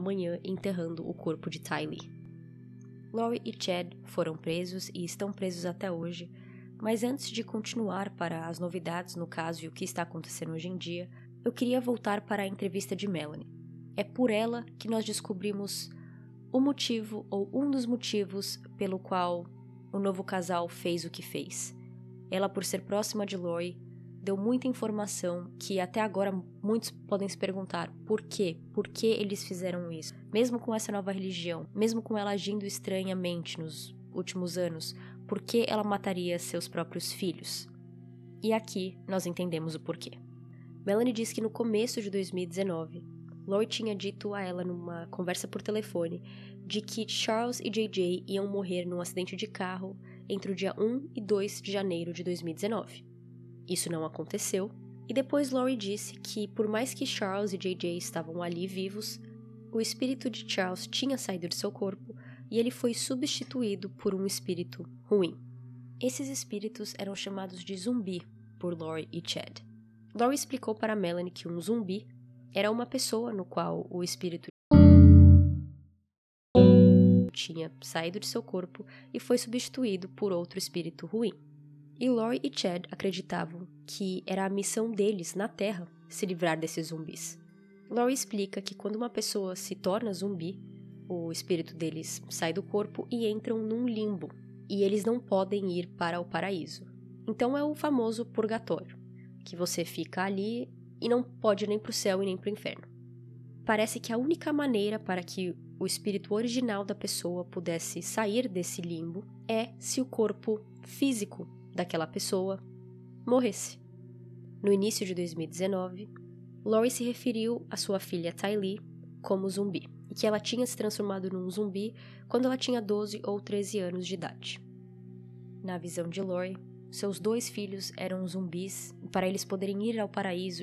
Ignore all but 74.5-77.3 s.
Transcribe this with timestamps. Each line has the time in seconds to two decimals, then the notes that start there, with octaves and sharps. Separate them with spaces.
74.71 F2 C#3 G#3 D4
76.55 G#2 F#3 B3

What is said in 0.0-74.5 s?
manhã enterrando o corpo de Tylee. Lori e Chad foram presos e estão presos até hoje, mas antes de continuar para as novidades no caso e o que está acontecendo hoje em dia, eu queria voltar para a entrevista de Melanie. É por ela que nós descobrimos o motivo ou um dos motivos pelo qual o novo casal fez o que fez. Ela, por ser próxima de Lori, deu muita informação que até agora muitos podem se perguntar por quê? Por que eles fizeram isso? Mesmo com essa nova religião, mesmo com ela agindo estranhamente nos últimos anos, por que ela mataria seus próprios filhos? E aqui nós entendemos o porquê. Melanie diz que no começo de 2019, Lori tinha dito a ela numa conversa por telefone de que Charles e JJ iam morrer num acidente de carro entre o dia 1 e 2 de janeiro de 2019. Isso não aconteceu, e depois Lori disse que, por mais que Charles e JJ estavam ali vivos, o espírito de Charles tinha saído de seu corpo e ele foi substituído por um espírito ruim. Esses espíritos eram chamados de zumbi por Lori e Chad. Lori explicou para Melanie que um zumbi era uma pessoa no qual o espírito